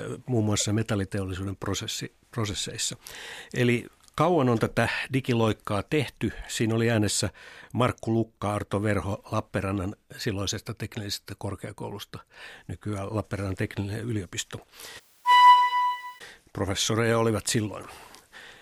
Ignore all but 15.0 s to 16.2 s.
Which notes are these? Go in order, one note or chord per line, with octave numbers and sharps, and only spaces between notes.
B5